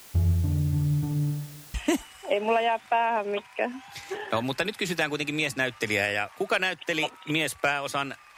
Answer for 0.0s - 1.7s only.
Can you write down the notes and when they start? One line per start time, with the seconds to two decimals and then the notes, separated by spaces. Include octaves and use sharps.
0.15 F2 E3
0.44 D3
0.73 D3
1.03 D3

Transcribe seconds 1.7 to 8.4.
ei mulla jää päähän mikään. No, mutta nyt kysytään kuitenkin miesnäyttelijää. Ja kuka näytteli miespääosan